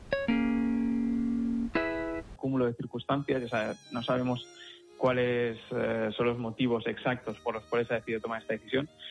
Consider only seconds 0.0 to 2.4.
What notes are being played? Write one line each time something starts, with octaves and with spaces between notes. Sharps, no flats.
C#5
A#3 C#4 G#4
E4 G#4 B4 E5